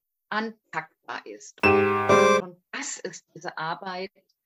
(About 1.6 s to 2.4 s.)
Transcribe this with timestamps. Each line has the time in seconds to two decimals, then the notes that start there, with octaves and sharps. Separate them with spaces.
1.63 G#2 G4 D#7 E7
2.09 G3 G#3 C5 D6